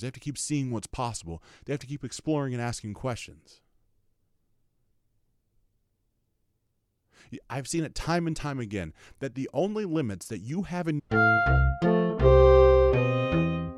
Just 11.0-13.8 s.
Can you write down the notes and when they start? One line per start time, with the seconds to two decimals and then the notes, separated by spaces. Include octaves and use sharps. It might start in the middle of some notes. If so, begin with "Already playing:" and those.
11.11 A2 F5
11.46 C2
11.82 F3 A3
12.19 C2 G4 C5
12.93 B2 C4 D#5
13.32 E2